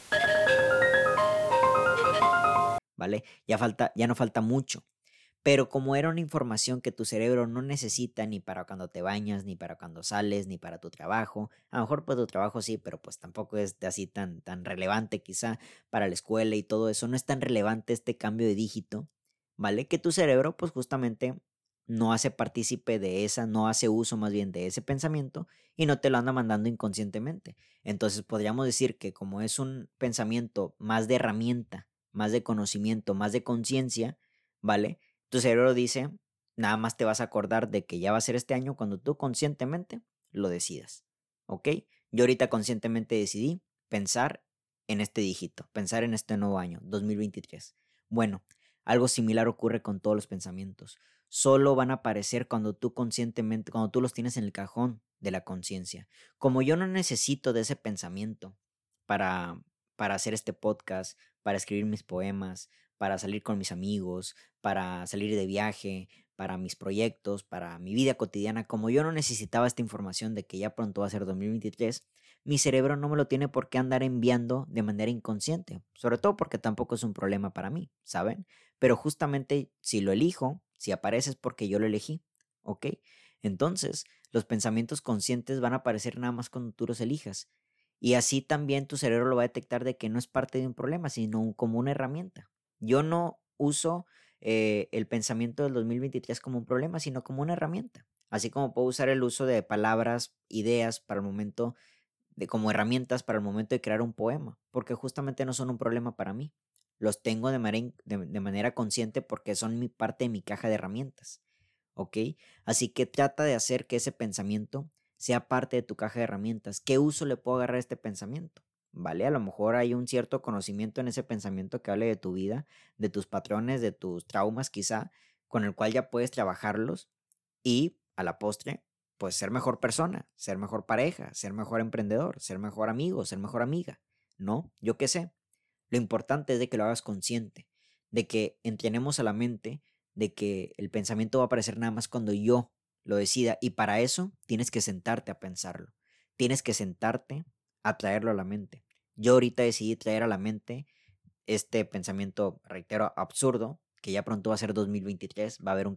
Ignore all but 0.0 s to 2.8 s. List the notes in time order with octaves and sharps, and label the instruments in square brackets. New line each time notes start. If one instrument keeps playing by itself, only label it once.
[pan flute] D#5 [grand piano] G#6
[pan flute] F5
[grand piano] G#6
[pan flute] D#5
[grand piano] G#6
[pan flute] C5 [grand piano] G#6
[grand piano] G#6
F6
A#6
G#6
D#6
[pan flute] D#5 [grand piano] C6
[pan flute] C5 [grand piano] A#5
[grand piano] C6
D#6
F6
[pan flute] A#4
[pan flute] C5 [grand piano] D#6
[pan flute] D#5
[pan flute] F5 [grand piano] C6
[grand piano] F6
D#6
C6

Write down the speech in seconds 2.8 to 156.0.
¿vale? Ya, falta, ya no falta mucho. Pero como era una información que tu cerebro no necesita ni para cuando te bañas, ni para cuando sales, ni para tu trabajo, a lo mejor pues tu trabajo sí, pero pues tampoco es así tan, tan relevante quizá para la escuela y todo eso, no es tan relevante este cambio de dígito, ¿vale? Que tu cerebro pues justamente no hace partícipe de esa, no hace uso más bien de ese pensamiento y no te lo anda mandando inconscientemente. Entonces podríamos decir que como es un pensamiento más de herramienta más de conocimiento, más de conciencia, ¿vale? Tu cerebro dice, nada más te vas a acordar de que ya va a ser este año cuando tú conscientemente lo decidas, ¿ok? Yo ahorita conscientemente decidí pensar en este dígito, pensar en este nuevo año, 2023. Bueno, algo similar ocurre con todos los pensamientos. Solo van a aparecer cuando tú conscientemente, cuando tú los tienes en el cajón de la conciencia. Como yo no necesito de ese pensamiento para para hacer este podcast, para escribir mis poemas, para salir con mis amigos, para salir de viaje, para mis proyectos, para mi vida cotidiana, como yo no necesitaba esta información de que ya pronto va a ser 2023, mi cerebro no me lo tiene por qué andar enviando de manera inconsciente, sobre todo porque tampoco es un problema para mí, ¿saben? Pero justamente si lo elijo, si aparece es porque yo lo elegí, ¿ok? Entonces, los pensamientos conscientes van a aparecer nada más cuando tú los elijas. Y así también tu cerebro lo va a detectar de que no es parte de un problema, sino como una herramienta. Yo no uso eh, el pensamiento del 2023 como un problema, sino como una herramienta. Así como puedo usar el uso de palabras, ideas para el momento, de, como herramientas para el momento de crear un poema, porque justamente no son un problema para mí. Los tengo de manera, consciente porque son mi parte de mi caja de herramientas. ¿Ok? Así que trata de hacer que ese pensamiento sea parte de tu caja de herramientas. ¿Qué uso le puedo agarrar a este pensamiento? ¿Vale? A lo mejor hay un cierto conocimiento en ese pensamiento que hable de tu vida, de tus patrones, de tus traumas quizá, con el cual ya puedes trabajarlos y a la postre, pues ser mejor persona, ser mejor pareja, ser mejor emprendedor, ser mejor amigo, ser mejor amiga. ¿No? Yo qué sé. Lo importante es de que lo hagas consciente, de que entrenemos a la mente de que el pensamiento va a aparecer nada más cuando yo lo decida. Y para eso tienes que sentarte a pensarlo. Tienes que sentarte a traerlo a la mente. Yo ahorita decidí traer a la mente este pensamiento, reitero, absurdo, que ya pronto va a ser 2023, va a haber un